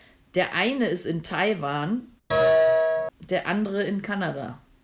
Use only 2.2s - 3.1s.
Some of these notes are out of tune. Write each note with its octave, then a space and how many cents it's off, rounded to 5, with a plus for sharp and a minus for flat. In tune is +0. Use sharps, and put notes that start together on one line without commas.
A#4 +45 C#5 -10 E5 -45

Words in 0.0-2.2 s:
Der eine ist in Taiwan,